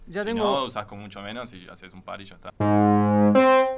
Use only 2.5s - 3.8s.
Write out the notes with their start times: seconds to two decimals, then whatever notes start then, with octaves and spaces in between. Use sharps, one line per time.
2.60 G#2
3.35 C4